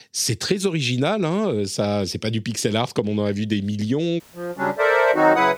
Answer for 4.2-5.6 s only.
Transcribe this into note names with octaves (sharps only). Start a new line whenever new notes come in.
F3
C#3 F#3 G3 C#4 D4
A4 A#4 C5 D5 E5
D#3 F#3 C4 D#4 F#4
C#3 F#3 E4 B4 F#5 D#6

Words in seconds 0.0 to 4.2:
C'est très original. Hein. Euh, ça, c'est pas du pixel art comme on en a vu des millions.